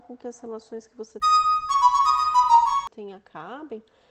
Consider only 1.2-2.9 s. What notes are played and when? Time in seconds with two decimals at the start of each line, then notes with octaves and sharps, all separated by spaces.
1.22 D#6
1.69 C#6
1.81 B5
1.94 C#6
2.05 D#6
2.18 D#6
2.34 B5
2.49 A#5
2.66 C#6